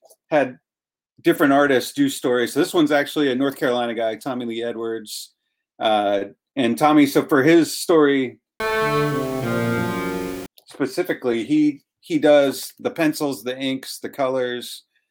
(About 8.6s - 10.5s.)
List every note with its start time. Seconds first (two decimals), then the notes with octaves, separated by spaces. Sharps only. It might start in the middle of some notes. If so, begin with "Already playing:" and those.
Already playing: A3
8.82 D3
9.12 C3
9.43 A#2 F3
9.74 F#2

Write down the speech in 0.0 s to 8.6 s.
had different artists do stories. So this one's actually a North Carolina guy, Tommy Lee Edwards. Uh, and Tommy, so for his story